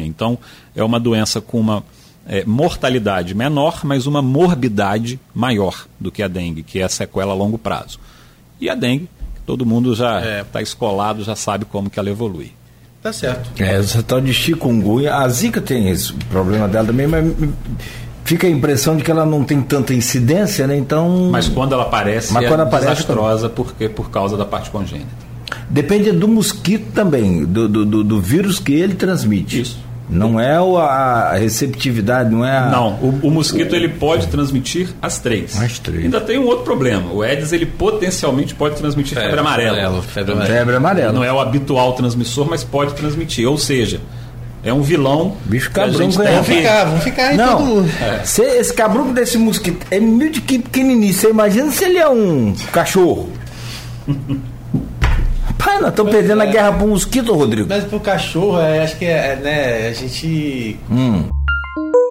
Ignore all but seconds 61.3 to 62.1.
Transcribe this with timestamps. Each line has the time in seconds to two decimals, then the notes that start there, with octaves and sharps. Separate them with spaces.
61.31 C#2
61.48 F6
61.64 C6
61.77 D#4
61.94 B4